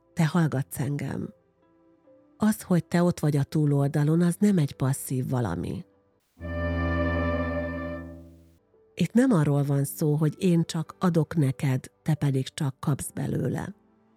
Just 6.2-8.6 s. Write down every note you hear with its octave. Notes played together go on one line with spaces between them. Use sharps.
E2 C4 D5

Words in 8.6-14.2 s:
Itt nem arról van szó, hogy én csak adok neked, te pedig csak kapsz belőle.